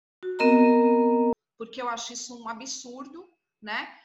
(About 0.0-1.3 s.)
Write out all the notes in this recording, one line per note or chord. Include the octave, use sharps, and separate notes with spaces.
F#4
B3 C4 A#4 D#5 A#5